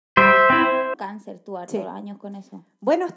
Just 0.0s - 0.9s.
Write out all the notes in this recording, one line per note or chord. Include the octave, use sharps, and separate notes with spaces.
G3 C5 E5
C4 E4